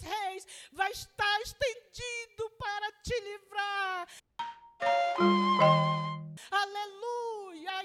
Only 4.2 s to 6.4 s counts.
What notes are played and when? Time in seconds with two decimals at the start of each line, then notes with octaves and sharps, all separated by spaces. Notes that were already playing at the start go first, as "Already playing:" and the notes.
4.39 A#5
4.82 C#5 F5 A#5
5.18 G3 F4 C6
5.59 D#3 D#5 G5